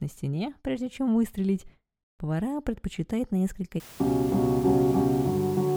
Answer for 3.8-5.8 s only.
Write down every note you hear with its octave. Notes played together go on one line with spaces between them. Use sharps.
C#2 B2 F#3 C#4 G4
C#2 B2 F#3 C#4 G4
C#2 B2 F#3 C#4 G4
C#2 B2 F#3 C#4 G4
G2 D3 F#3
D3 F#3